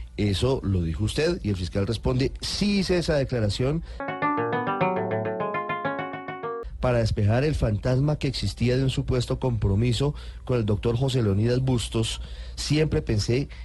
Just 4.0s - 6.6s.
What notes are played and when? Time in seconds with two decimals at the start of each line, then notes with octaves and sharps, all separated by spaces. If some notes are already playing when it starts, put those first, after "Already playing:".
Already playing: C#4
4.08 F#4
4.22 D4
4.37 A#2
4.52 B3
4.67 G3
4.81 F#3
4.96 A2
5.11 A2
5.25 A2
5.40 G#3
5.54 F4
5.69 F4
5.85 C#4
5.99 F#4
6.13 F#4
6.28 F#4
6.43 A#3